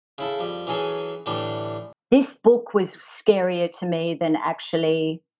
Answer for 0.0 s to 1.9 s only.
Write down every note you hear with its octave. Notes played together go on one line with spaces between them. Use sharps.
C#3 E4 A4
F2 G3
E3 F#3 C#4 G#4 A4
A2 D3 E3 G3 D4